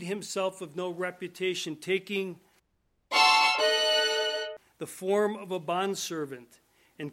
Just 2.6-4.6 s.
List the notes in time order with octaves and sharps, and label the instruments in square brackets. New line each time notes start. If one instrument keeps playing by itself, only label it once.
[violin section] F#5 A5 C6 C#6 E6 F6
A4 D#5 F#6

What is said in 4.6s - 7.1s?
the form of a bondservant, and